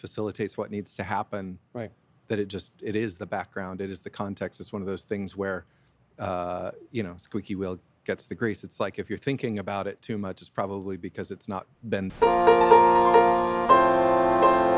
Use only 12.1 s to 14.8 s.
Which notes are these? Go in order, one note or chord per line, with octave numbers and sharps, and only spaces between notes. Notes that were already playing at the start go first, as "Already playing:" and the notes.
F3 A#3 F4 A#4 A#5
A#4 A#5
A5
A#4 A#5
A#5
C6
A#4 A#5
A2 F3 A3 C4 F4 C5 C6
C5 C6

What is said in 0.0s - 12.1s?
facilitates what needs to happen Right. that it just it is the background, it is the context. It's one of those things where uh, you know squeaky wheel gets the grease. It's like if you're thinking about it too much, it's probably because it's not been